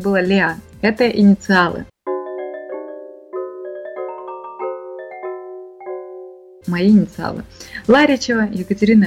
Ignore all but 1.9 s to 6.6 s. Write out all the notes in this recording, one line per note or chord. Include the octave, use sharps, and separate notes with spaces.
D4 F#4 C5 D#5
D#5
D5 F#5
D#5
D#4 G4 C5 D5
D5
F#4 A4 C5 D#5
D5
D5
D#5
F#4 A4 C5 D5 F#5
A#5
C6
A#5 D6
A#5 D6
F#4 A4 C5 G5 A#5
D#5
F#5
F#4 A#4 D#5 G5
G5
F#4 C5 D5 F#5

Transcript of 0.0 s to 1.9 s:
было Леа. Это инициалы,